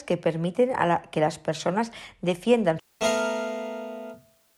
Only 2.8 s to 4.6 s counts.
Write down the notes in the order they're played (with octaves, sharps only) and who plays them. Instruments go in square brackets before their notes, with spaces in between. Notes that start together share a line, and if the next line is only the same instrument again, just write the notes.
[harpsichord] A3 B3 A#4 F5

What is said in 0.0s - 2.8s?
que permiten que las personas defiendan